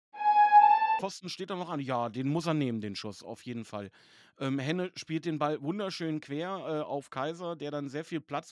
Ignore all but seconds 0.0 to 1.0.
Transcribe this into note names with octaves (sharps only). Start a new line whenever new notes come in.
G#5
A5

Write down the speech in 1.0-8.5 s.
Pfosten steht er noch an. Ja, den muss er nehmen, den Schuss, auf jeden Fall. Ähm, Henne spielt den Ball wunderschön quer äh, auf Kaiser, der dann sehr viel Platz